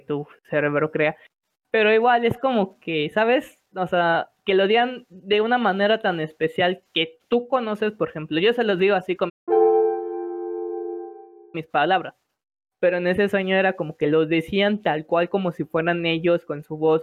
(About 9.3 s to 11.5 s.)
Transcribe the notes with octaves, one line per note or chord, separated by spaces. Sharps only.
F4 G#4 A4 G5